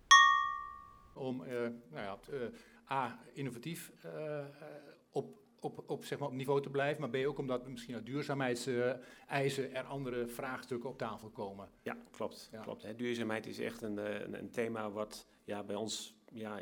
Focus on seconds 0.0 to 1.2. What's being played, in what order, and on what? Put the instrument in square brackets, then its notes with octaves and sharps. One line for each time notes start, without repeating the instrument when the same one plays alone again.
[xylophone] C#6 D6 A#6